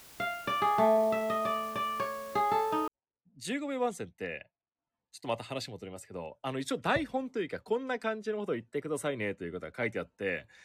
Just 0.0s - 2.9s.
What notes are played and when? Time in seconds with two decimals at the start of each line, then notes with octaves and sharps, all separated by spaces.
0.20 F5
0.47 D5
0.62 G#4
0.78 A3
1.12 E5
1.30 D#5
1.45 D5
1.76 D5
2.00 C#5
2.35 G#4
2.52 A4
2.72 D#4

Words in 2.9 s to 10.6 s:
15秒番宣って、ちょっとまた話戻りますけど、あの、一応台本というか、こんな感じのことを言ってくださいねということが書いてあって、